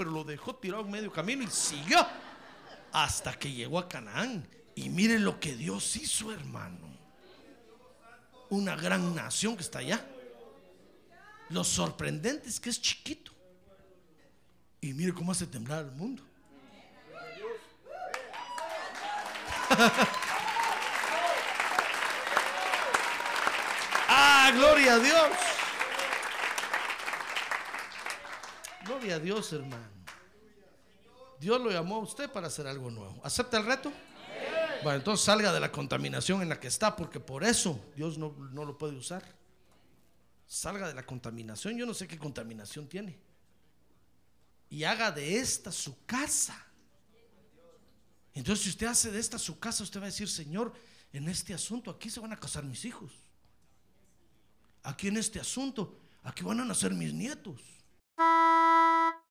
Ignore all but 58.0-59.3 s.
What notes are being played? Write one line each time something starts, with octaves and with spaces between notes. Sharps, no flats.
E4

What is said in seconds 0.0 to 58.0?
pero lo dejó tirado en medio camino y siguió hasta que llegó a Canaán. Y mire lo que Dios hizo, hermano. Una gran nación que está allá. Lo sorprendente es que es chiquito. Y mire cómo hace temblar al mundo. ah, gloria a Dios. Gloria a Dios, hermano. Dios lo llamó a usted para hacer algo nuevo. ¿Acepta el reto? Bueno, entonces salga de la contaminación en la que está, porque por eso Dios no, no lo puede usar. Salga de la contaminación. Yo no sé qué contaminación tiene. Y haga de esta su casa. Entonces, si usted hace de esta su casa, usted va a decir, Señor, en este asunto aquí se van a casar mis hijos. Aquí en este asunto, aquí van a nacer mis nietos.